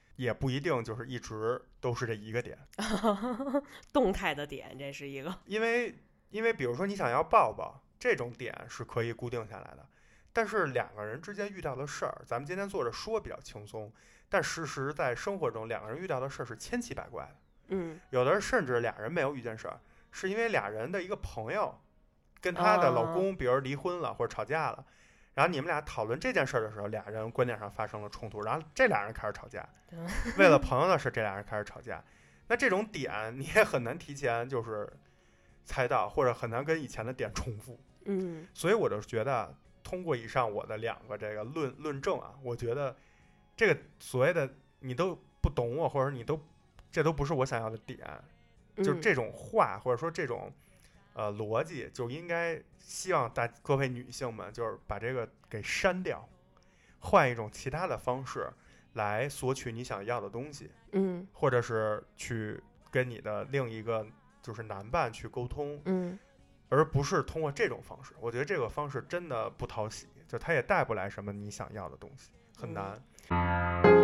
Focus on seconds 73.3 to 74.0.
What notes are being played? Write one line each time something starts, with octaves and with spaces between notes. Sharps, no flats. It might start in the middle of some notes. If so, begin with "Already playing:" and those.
Already playing: F2 F3
F3 G#4